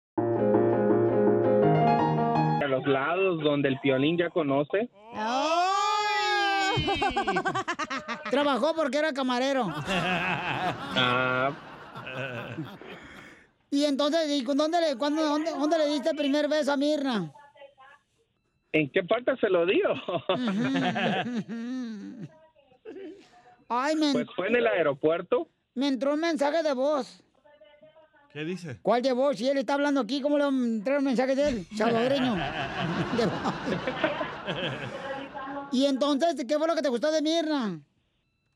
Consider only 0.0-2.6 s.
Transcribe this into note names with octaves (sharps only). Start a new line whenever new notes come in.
A#2
G#3 C4
A#2
G#3 C4
A#2
G#3 C4
A#2
G#3 C4
D#3 F5
F5
A#3
G#5
D#3 A#5
A#3
D#3 G#5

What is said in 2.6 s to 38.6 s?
a los lados donde el piolín ya conoce. Trabajó porque era camarero. Ah, Y entonces, ¿y con dónde le, cuándo- dónde, dónde le diste el primer beso a Mirna? ¿En qué parte se lo dio? Ay, me, pues fue en el aeropuerto. me entró un mensaje de voz. ¿Qué dice? ¿Cuál de voz? Si él está hablando aquí, ¿cómo le entrar un mensaje de él? Salvadoreño. Y entonces, ¿qué fue lo que te gustó de Mirna?